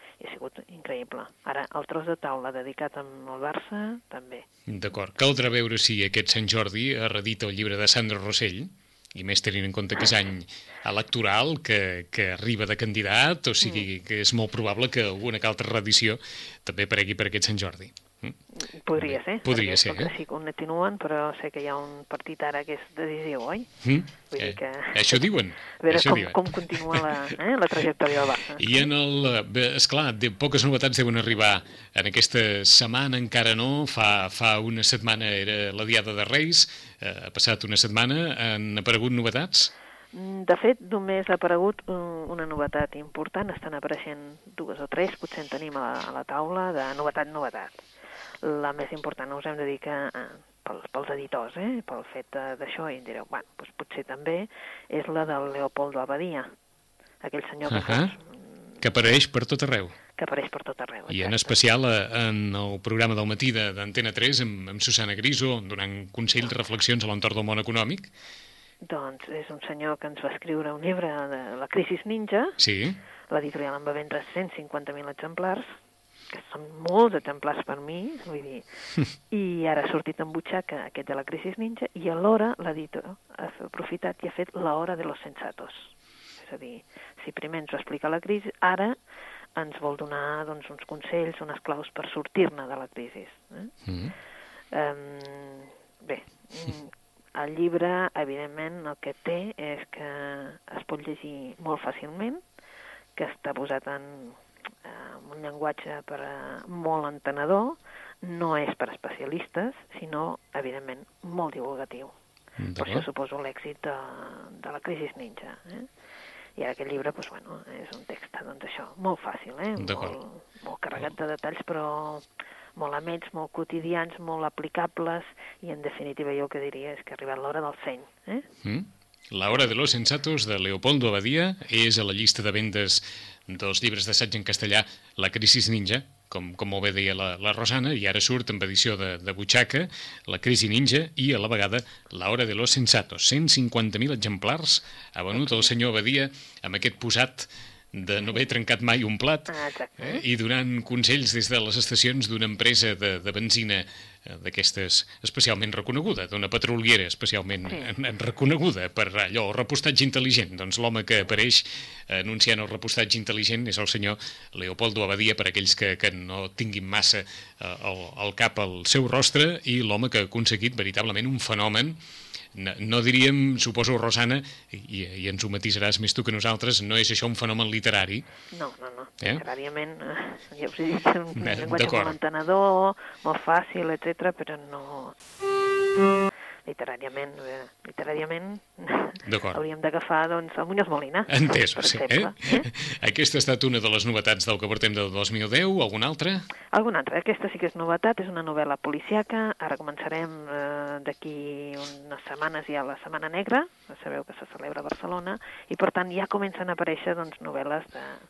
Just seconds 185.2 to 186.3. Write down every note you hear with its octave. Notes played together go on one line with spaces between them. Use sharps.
G4
G3